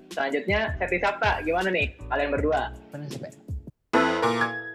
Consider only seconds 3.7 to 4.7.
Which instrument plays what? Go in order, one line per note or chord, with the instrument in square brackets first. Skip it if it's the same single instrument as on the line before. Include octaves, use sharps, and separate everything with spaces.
[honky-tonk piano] F2 [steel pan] E4 A4 B4
[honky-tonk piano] A#2 A#4
G#6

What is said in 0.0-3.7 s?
Selanjutnya Seti Sabta. Gimana nih kalian berdua? Mana sih, Pak?